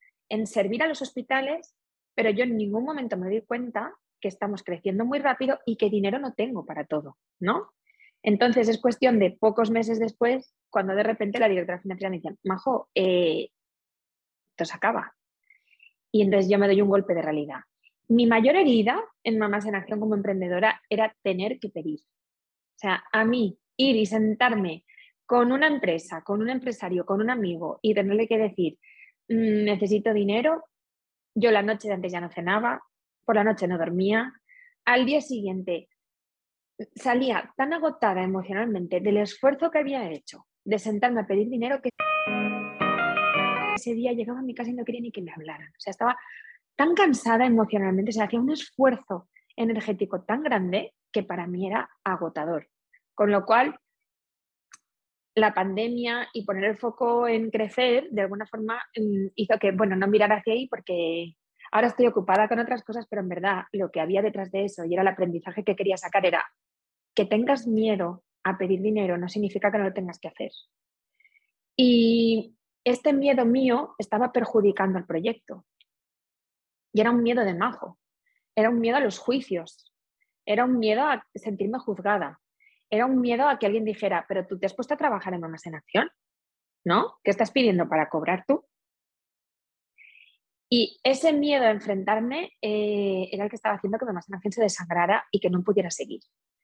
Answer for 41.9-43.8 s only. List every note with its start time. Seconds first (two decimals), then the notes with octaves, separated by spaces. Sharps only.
42.00 D#5
42.27 D3 G#3 B3
42.81 D#3 G3 B3 D#5
42.98 F5
43.17 D#5
43.34 D#3 G3 B3 D5
43.56 B4
43.61 G#4